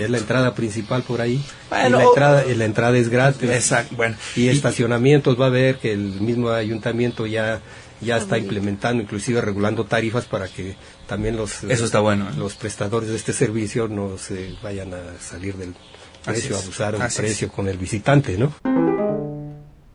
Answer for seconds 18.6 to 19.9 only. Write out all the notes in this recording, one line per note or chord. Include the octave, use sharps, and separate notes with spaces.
C4
E3
G4
G#3
D3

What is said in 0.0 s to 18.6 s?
Es la entrada principal por ahí. Bueno, y la entrada, y la entrada es gratis. Exacto, bueno. Y estacionamientos va a ver que el mismo ayuntamiento ya ya está implementando, inclusive regulando tarifas para que también los Eso está bueno, ¿eh? los prestadores de este servicio no se vayan a salir del, precio, abusar del es. precio con el visitante, ¿no?